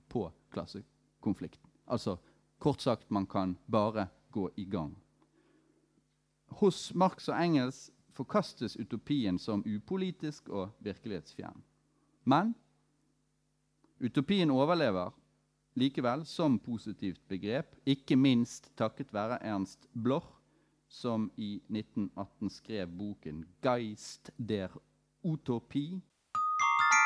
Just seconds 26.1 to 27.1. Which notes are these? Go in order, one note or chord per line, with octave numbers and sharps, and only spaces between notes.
D#6
A#5 C#6 D6 C7
D#6 F6 A6
A5 F6 B6 C7 D7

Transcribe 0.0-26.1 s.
på klassekonflikten. Altså Kort sagt, man kan bare gå i gang. Hos Marx og Engels forkastes utopien som upolitisk og virkelighetsfjern. Men utopien overlever likevel som positivt begrep, ikke minst takket være Ernst Bloch, som i 1918 skrev boken 'Geist der utopi',